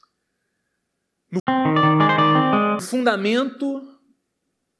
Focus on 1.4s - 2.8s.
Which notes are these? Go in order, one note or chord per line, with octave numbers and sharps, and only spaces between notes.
C4
D#3
D5
D#3
G#3 D5
C5
D#3 D5
C4
G#3